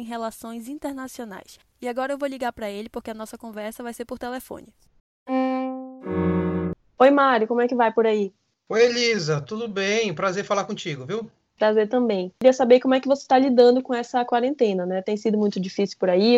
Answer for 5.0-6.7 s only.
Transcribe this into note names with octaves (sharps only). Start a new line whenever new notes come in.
C4
F2 D#3 F#3